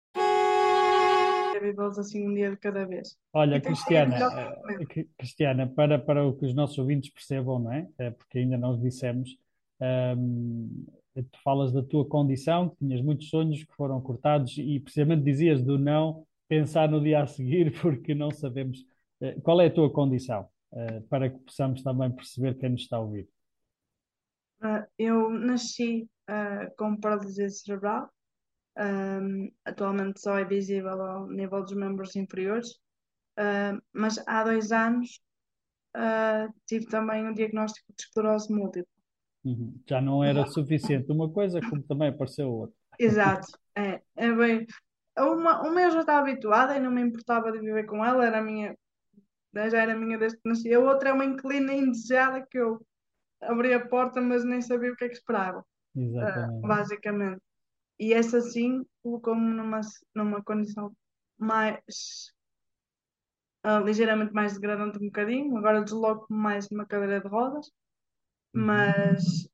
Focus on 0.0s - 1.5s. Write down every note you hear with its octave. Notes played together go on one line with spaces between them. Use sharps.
F#4 G#4